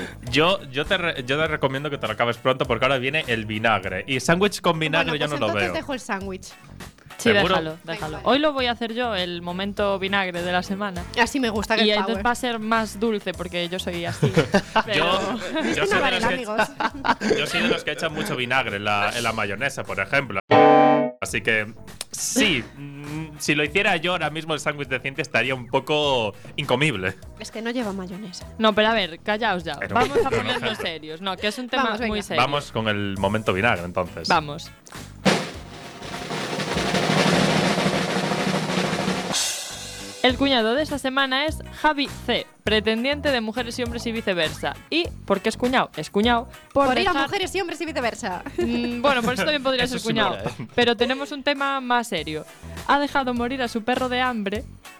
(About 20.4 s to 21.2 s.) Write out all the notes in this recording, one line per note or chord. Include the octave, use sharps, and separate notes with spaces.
D3 B3 C4 A4 D#5 F#5 G5 A5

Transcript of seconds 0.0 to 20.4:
yo, yo, te re- yo te recomiendo que te lo acabes pronto porque ahora viene el vinagre. Y sándwich con vinagre bueno, yo pues no lo entonces veo. dejo el sándwich. Sí, ¿Seguro? déjalo, déjalo. Hoy lo voy a hacer yo, el momento vinagre de la semana. Así me gusta que Y el entonces power. va a ser más dulce porque yo soy así. Pero- Yo, yo soy de Varela, los que, amigos. yo soy de los que echan mucho vinagre en la, en la mayonesa, por ejemplo.